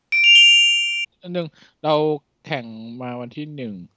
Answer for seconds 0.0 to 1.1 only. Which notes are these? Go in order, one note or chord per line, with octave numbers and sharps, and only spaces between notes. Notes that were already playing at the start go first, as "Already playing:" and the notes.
D7
F7
G7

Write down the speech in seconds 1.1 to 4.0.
อันหนึ่งเราแข่งมาวันที่หนึ่ง